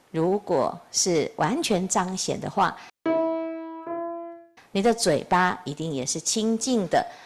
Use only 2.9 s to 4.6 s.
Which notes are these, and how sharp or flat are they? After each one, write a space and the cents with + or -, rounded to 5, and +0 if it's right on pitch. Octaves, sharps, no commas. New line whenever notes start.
E4 -20
E4 +45